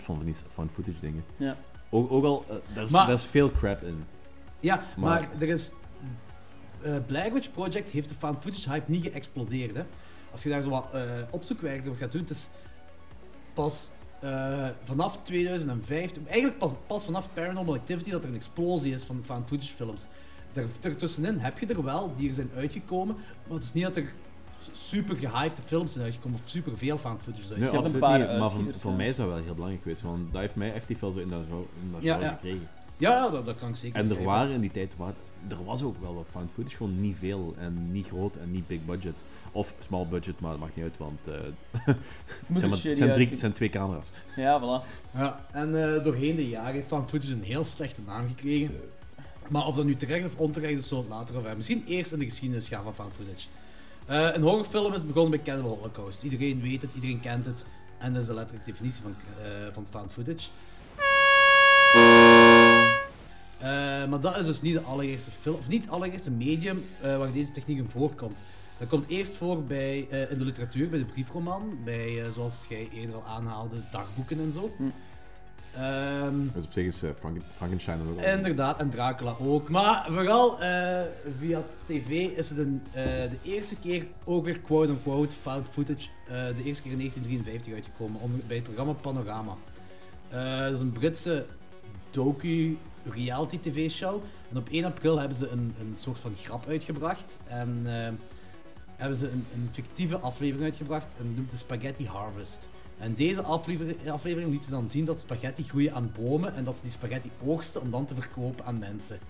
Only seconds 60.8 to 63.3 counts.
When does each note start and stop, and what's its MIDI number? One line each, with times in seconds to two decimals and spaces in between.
61.00 63.08 73
61.95 62.94 46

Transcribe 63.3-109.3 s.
Eh, maar dat is dus niet de allereerste film, of niet het allereerste medium eh, waar deze techniek in voorkomt. Dat komt eerst voor bij, eh, in de literatuur, bij de briefroman, bij, zoals jij eerder al aanhaalde, dagboeken en zo. Ehm, Dus op zich is Franken- Frankenstein ook Inderdaad, en Dracula ook. Maar vooral via tv is het een, de eerste keer ook weer quote-unquote found footage. de eerste keer in 1953 uitgekomen onder, bij het programma Panorama. Dat is een Britse docu-reality tv-show. En op 1 april hebben ze een, een soort van grap uitgebracht. En eh, hebben ze een, een fictieve aflevering uitgebracht en noemt de Spaghetti Harvest. En deze aflevering, aflevering liet ze dan zien dat spaghetti groeien aan bomen en dat ze die spaghetti oogsten om dan te verkopen aan mensen.